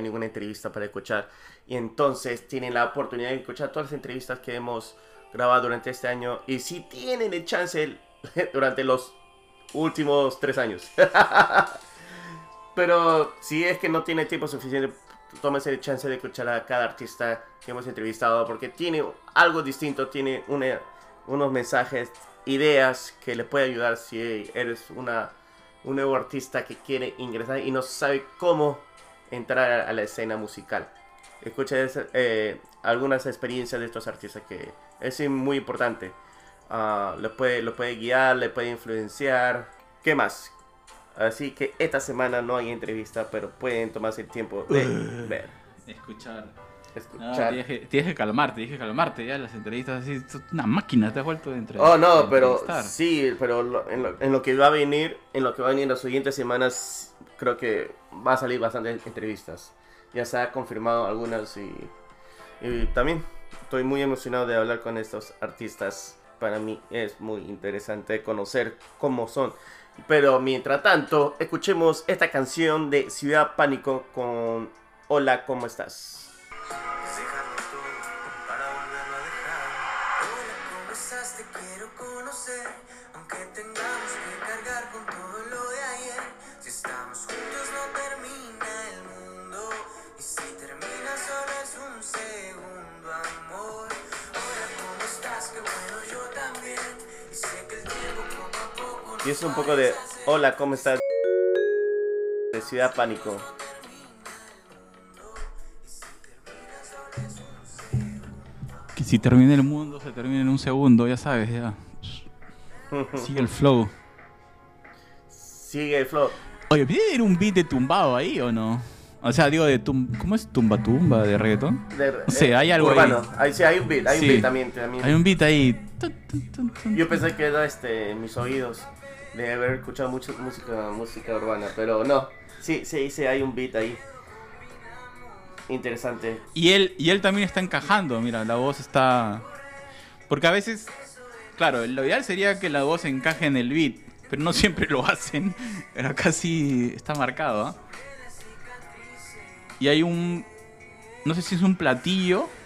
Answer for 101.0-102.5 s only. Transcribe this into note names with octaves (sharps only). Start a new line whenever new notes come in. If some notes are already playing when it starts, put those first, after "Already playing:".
Already playing: C#5
A#4
F#4
G#4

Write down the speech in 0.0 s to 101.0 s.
ninguna entrevista para escuchar. Y entonces tienen la oportunidad de escuchar todas las entrevistas que hemos grabado durante este año. Y si tienen el chance durante los últimos tres años. Pero si es que no tiene tiempo suficiente, tómese el chance de escuchar a cada artista que hemos entrevistado porque tiene algo distinto, tiene unos mensajes, ideas que le puede ayudar si eres una, un nuevo artista que quiere ingresar y no sabe cómo entrar a, la escena musical. Escucha eh, algunas experiencias de estos artistas que es muy importante. Lo, puede, lo puede guiar, le puede influenciar. ¿Qué más? Así que esta semana no hay entrevista, pero pueden tomarse el tiempo de ver, Escuchar. No, escuchar. tienes, que, tienes que calmarte, tienes que calmarte ya las entrevistas así. Una máquina te has vuelto de entre- Oh, no, de pero entrevistar. sí, pero lo- en, lo, en lo que va a venir, en lo que va a venir en las siguientes semanas, creo que va a salir bastantes entrevistas. Ya se ha confirmado algunas y, y también estoy muy emocionado de hablar con estos artistas. Para mí es muy interesante conocer cómo son. Pero mientras tanto, escuchemos esta canción de Ciudad Pánico con Hola, ¿cómo estás? Te quiero conocer. Aunque tengamos que cargar con todo lo de ayer. Y es un poco de Hola, ¿cómo estás?